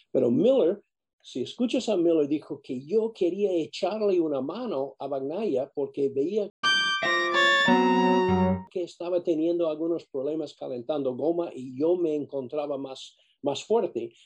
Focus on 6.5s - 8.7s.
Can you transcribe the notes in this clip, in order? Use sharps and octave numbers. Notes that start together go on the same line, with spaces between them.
D6 G6
F4 C5 E5 A#6
C#5 A6
F#3 B3 C4 A#5
F#2 G3